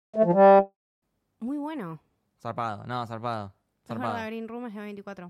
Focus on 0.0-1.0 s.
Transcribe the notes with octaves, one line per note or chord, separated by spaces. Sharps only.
A3
F3
G3